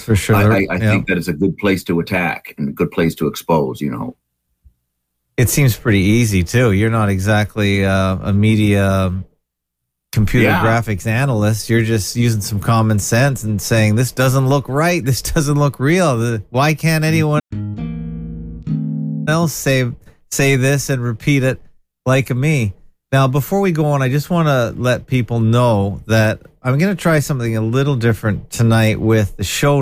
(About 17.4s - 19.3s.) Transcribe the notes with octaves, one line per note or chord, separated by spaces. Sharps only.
G#2
D1 A1 E3 A#3
D#3 A3 C4